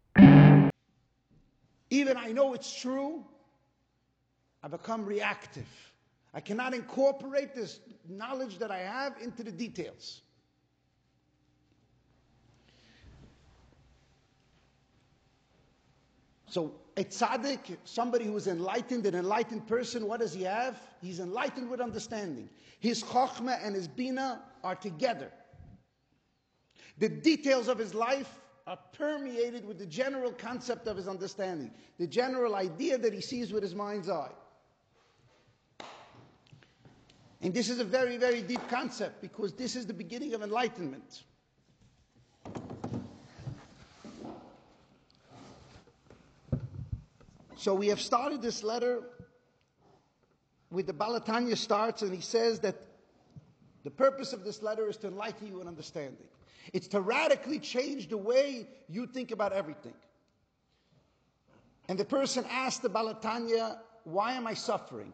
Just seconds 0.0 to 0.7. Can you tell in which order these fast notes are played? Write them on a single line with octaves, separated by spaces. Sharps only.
G3 C#4 D3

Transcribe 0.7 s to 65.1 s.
even I know it's true, I become reactive. I cannot incorporate this knowledge that I have into the details. So a tzaddik, somebody who is enlightened, an enlightened person, what does he have? He's enlightened with understanding. His chokhmah and his bina are together. The details of his life are permeated with the general concept of his understanding, the general idea that he sees with his mind's eye. And this is a very, very deep concept because this is the beginning of enlightenment. So we have started this letter with the Baal HaTanya starts, and he says that the purpose of this letter is to enlighten you in understanding. It's to radically change the way you think about everything. And the person asked the Baal HaTanya, why am I suffering?